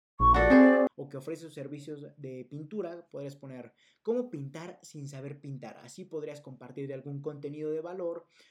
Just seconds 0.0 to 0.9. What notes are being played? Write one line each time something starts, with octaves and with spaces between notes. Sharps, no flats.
A#1 C#6
F#4 A4 D5
C4 G#4 C5